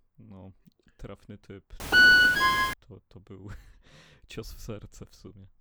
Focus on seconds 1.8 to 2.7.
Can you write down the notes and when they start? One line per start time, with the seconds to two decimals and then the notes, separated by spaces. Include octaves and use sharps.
1.94 F#6
2.37 C6 G#6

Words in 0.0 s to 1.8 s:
No, trafny typ.